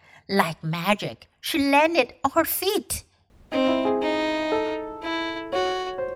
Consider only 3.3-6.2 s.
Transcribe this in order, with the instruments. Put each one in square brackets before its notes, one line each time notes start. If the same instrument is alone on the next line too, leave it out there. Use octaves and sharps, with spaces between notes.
[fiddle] C4 [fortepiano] D#4
[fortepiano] E4
G#4
[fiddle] D#4
[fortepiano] A4
[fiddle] E4
[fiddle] F#4 [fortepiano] C#5
[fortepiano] C5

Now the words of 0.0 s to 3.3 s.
Like magic, she landed on her feet.